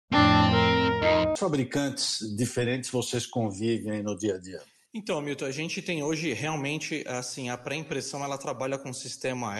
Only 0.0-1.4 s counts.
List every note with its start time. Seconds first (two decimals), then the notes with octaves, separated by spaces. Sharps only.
0.12 F2 A2 C4 D4 G5 A5
0.52 A#4
1.02 F2 D#4